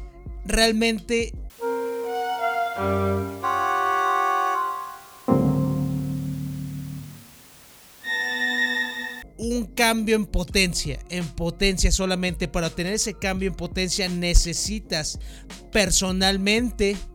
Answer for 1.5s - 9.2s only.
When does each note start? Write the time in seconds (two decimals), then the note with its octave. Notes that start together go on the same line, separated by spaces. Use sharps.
1.61 C4 A#4
2.06 F#5
2.41 F5
2.77 F#2 G3
3.43 F4 G4 C#5 F#5
5.28 C#2 G#2 D3 F#3 A#3 C4
8.05 B3 A5 A6 A#6